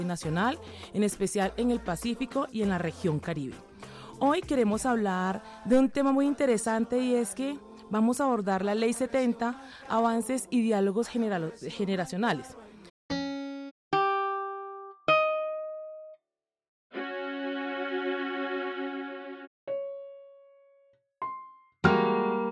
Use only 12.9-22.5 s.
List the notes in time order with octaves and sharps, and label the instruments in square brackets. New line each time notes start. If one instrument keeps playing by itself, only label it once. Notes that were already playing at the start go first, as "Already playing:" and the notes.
[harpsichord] C#4
[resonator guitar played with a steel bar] G4
D#5
[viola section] C#4 F#4
[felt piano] C#5
C6
[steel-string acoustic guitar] G3 A#3 [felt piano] G#3 F#4 F6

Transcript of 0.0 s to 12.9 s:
nacional, en especial en el Pacífico y en la región Caribe. Hoy queremos hablar de un tema muy interesante y es que vamos a abordar la Ley 70, avances y diálogos generacionales.